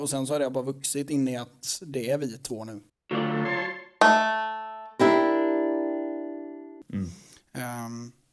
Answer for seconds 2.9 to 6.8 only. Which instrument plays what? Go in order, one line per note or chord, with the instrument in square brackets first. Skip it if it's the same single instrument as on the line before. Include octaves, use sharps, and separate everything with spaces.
[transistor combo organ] D3 A3 [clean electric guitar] F#3 F4 D5
[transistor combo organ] C#5 A5 C6
[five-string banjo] A3
[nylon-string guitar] D4 E4 G4 A#4